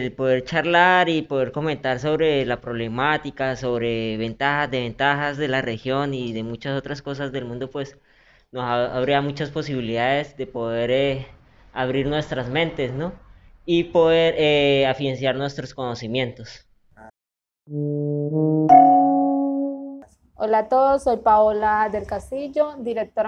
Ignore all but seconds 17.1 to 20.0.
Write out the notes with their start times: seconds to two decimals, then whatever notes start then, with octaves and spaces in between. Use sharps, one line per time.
17.69 D3
18.31 D#3
18.69 C#4 F5 F#5